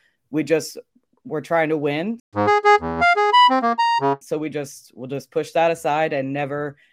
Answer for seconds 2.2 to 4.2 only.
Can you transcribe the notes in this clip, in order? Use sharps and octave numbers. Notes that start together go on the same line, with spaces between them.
G#2
G#4
G#4
E2
F5
G#4
B5
C4
A#3
A#5
C#3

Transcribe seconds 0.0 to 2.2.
we just we're trying to win.